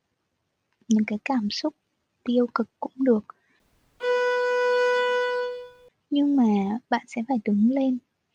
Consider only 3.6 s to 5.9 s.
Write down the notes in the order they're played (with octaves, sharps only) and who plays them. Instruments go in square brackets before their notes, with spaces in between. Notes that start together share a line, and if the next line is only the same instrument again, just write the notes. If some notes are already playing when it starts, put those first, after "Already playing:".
[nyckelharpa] B4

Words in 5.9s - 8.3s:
nhưng mà bạn sẽ phải đứng lên.